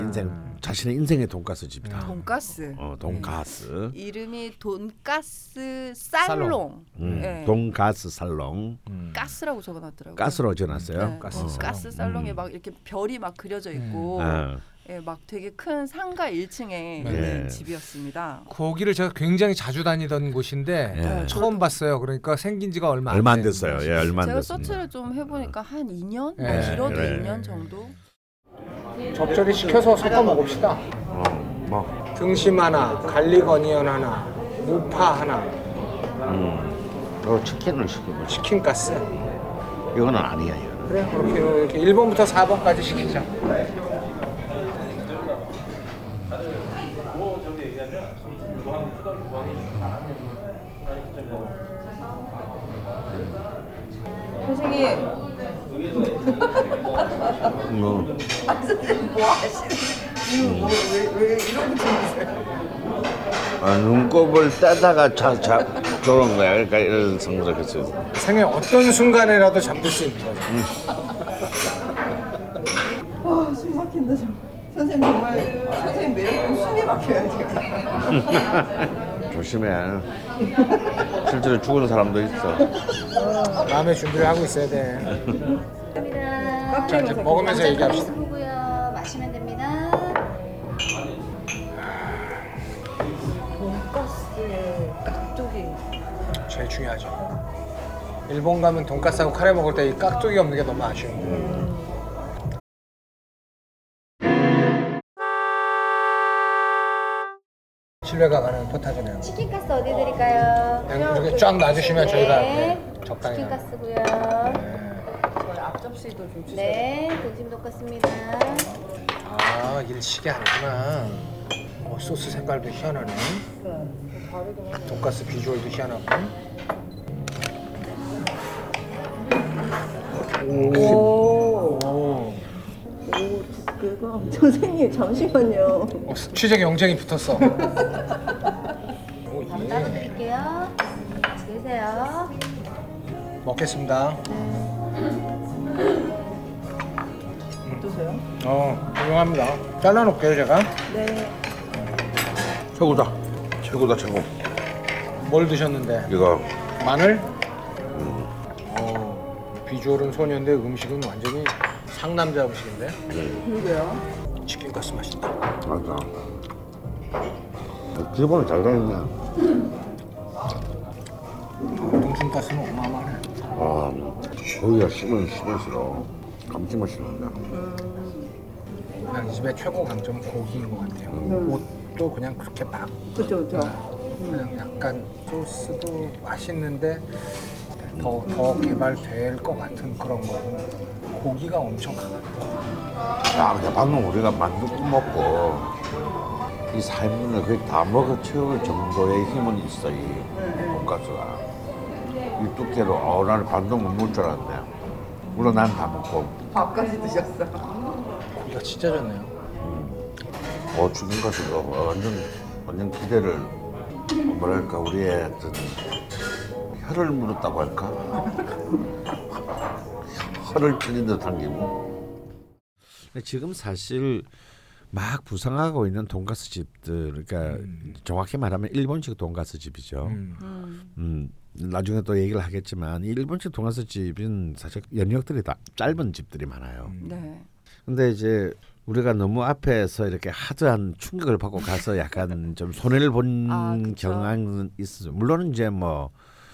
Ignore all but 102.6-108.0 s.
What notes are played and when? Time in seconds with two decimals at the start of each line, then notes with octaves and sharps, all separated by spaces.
104.20 C#3 E3 A#3 B3 E4 F4
105.19 G4 A4 C#5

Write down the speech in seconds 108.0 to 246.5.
신뢰가 가는 포타전이에요. 치킨 가스 어디 드릴까요? 그냥 이렇게 쫙 놔주시면 저희가 네. 네, 적당히 치킨 나눠. 가스고요. 저희 앞접시도 좀 주세요. 네, 등심 돈가스입니다. 아 일식이 아니구나. 어, 소스 색깔도 희한하네. 돈가스 비주얼도 희한하고. 오, 오, 그거 선생님 잠시만요. 어, 취재 경쟁이 붙었어. 오, 따로 예. 드릴게요. 드세요. 먹겠습니다. 어떠세요? 어, 훌륭합니다. 잘라놓을게요, 제가. 네. 최고다. 최고다, 최고. 뭘 드셨는데? 이거 마늘? 비주얼은 소녀인데 음식은 완전히 상남자 음식인데 그러게요. 치킨 가스 맛있다. 맞아. 기본은 잘 되네. 동심 가스는 어마어마하네. 아, 거기가 씹으면 씹을수록 감칠맛이 난다. 그냥 이 집의 최고 강점은 고기인 것 같아요. 옷 도 그냥 그렇게 막 그렇죠, 그렇죠. 그냥 약간 소스도 맛있는데 더, 더 개발될 것 같은 그런 거고 고기가 엄청 강하다. 야, 근데 방금 우리가 만두국 먹고 이 삶을 거의 다 먹어 채울 정도의 힘은 있어, 이 돈가스가. 이 두께로, 어, 나는 반도 못 먹을 줄 알았네. 물론 난 다 먹고, 밥까지 드셨어. 고기가 진짜 좋네요. 어, 주돈가스가 완전, 완전 기대를, 뭐랄까, 우리의 어떤 혀를 물었다고 할까? 혀를 찔린 듯한 기분. 지금 사실 막 부상하고 있는 돈가스 집들, 그러니까 정확히 말하면 일본식 돈가스 집이죠. 음. 나중에 또 얘기를 하겠지만 이 일본식 돈가스 집은 사실 연역들이 다 짧은 집들이 많아요. 네. 근데 이제 우리가 너무 앞에서 이렇게 하드한 충격을 받고 가서 약간 좀 손해를 본 아. 경향은 있어요. 물론 이제 뭐